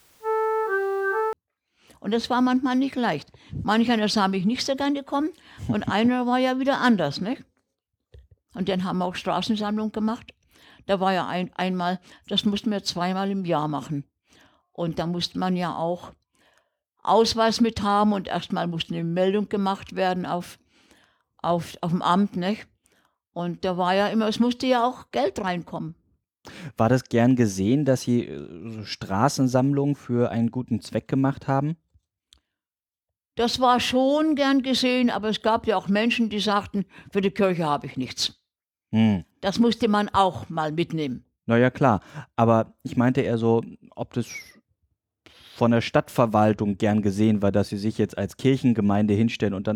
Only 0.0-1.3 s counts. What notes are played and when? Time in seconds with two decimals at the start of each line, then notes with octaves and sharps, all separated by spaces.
0.22 A4
0.68 G4
1.13 A4